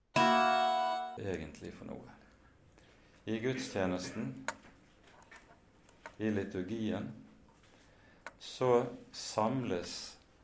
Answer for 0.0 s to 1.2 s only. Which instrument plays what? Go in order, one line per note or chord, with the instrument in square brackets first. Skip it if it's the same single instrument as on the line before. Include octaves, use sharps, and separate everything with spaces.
[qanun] A#3 F#4 [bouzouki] E4 [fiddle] F#5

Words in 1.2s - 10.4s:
egentlig for noe? I gudstjenesten, i liturgien, så samles